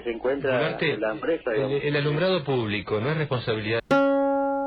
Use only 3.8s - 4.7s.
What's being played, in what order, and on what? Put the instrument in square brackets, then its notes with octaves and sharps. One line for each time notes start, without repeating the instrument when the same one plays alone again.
[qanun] C#4